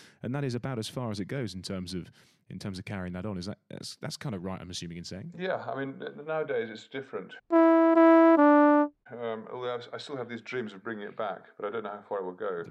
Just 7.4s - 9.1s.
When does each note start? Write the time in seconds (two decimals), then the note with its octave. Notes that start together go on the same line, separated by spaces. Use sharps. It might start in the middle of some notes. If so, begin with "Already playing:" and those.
7.52 E4
7.95 E4
8.38 D4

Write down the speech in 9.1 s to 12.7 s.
Um, although I still have these dreams of bringing it back, but I don't know how far it will go.